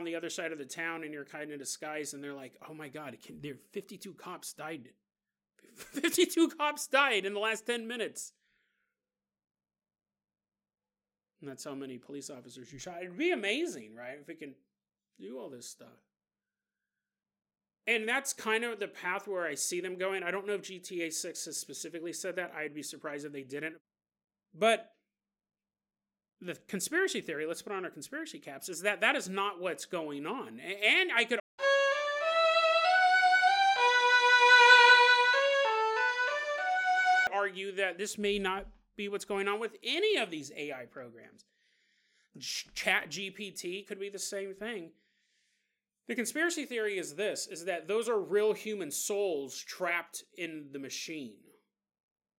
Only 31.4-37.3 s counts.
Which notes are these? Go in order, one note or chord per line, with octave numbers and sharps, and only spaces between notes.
C#5
D5
E5
F#5
G5
B4
C#5
A4
B4
D5
F#5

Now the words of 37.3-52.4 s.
argue that this may not be what's going on with any of these AI programs. Chat GPT could be the same thing. The conspiracy theory is this is that those are real human souls trapped in the machine.